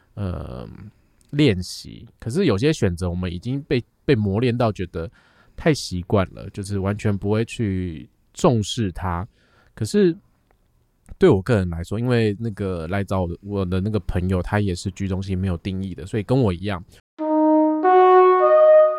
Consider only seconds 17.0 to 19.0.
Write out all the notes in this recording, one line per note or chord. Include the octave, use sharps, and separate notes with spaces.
D#4
F#4
D#5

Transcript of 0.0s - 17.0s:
呃练习。可是有些选择我们已经被被磨练到觉得太习惯了，就是完全不会去重视它。可是。对我个人来说，因为那个来找我的那个朋友，他也是居中心没有定义的，所以跟我一样，